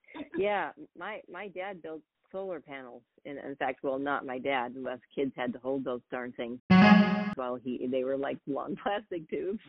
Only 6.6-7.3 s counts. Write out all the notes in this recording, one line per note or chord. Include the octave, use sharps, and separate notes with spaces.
F#3
G#3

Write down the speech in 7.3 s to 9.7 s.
while he they were like long plastic tubes.